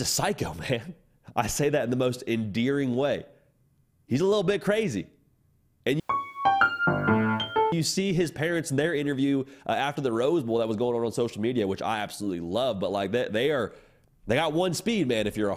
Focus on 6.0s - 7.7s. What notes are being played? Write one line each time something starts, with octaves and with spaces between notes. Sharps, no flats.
C#6
G5
F6
G1
A2
G7
A4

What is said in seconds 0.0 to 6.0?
a psycho, man. I say that in the most endearing way. He's a little bit crazy. And